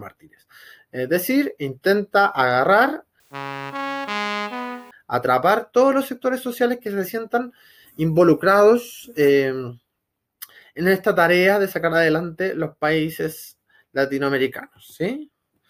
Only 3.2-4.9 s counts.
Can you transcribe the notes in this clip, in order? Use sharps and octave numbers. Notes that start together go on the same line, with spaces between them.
C#3
C#4
G#3
B3